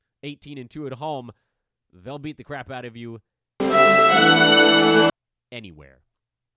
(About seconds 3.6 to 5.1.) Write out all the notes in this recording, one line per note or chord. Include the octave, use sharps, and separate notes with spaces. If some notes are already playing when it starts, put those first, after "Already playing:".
Already playing: D3 G3 C4
E5
E3 A3 D4 F#5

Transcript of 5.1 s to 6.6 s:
anywhere.